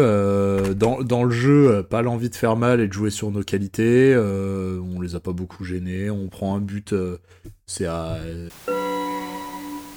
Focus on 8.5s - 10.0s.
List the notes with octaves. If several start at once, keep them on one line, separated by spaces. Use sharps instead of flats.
F#3 D4 B4 B5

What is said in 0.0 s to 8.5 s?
Euh, dans, dans le jeu, pas l'envie de faire mal et de jouer sur nos qualités. Euh, on les a pas beaucoup gênés. On prend un but, euh, c'est à,